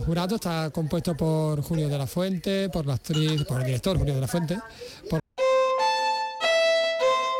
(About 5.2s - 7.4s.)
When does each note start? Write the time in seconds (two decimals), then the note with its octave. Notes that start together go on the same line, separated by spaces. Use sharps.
5.38 C5
5.80 A5
6.41 E5
7.00 C5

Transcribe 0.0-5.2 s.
jurado, está compuesto por Julio de la Fuente, por la actriz, por el director Julio de la Fuente, por